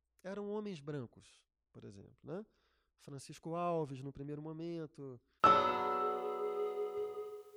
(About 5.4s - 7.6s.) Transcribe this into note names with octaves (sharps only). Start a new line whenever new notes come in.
F#3 B3 D4 G#4 E6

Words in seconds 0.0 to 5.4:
eram homens brancos, por exemplo. Né? Francisco Alves, no primeiro momento,